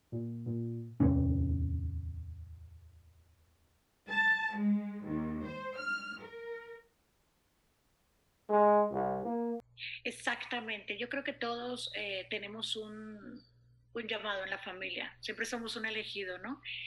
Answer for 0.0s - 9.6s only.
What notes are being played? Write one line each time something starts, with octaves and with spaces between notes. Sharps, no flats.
A#2
A#2
D1 E2 C3 C#4
A5
G#3
D#2
C5
F6
A#4
G#3
C2
A#3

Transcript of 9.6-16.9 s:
Exactamente, yo creo que todos eh, tenemos un, llamado en la familia, siempre somos un elegido, ¿no?